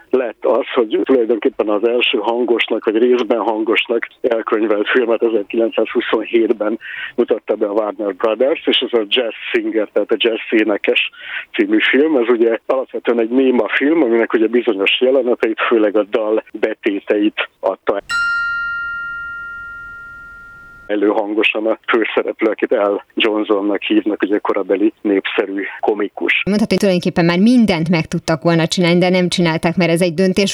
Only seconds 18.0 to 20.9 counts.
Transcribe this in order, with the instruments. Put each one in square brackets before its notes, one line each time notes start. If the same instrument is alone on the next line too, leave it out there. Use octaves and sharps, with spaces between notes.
[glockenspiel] F6 A#6 F7